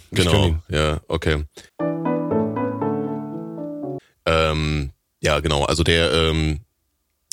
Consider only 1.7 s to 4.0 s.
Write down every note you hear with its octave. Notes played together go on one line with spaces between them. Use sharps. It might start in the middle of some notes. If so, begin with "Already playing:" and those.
E3 D4 D5
B3 D4 B4
A2 A3 A4
B3 C#4 B4
D3 A3 A4
A3
E3
D4
C#3 F#4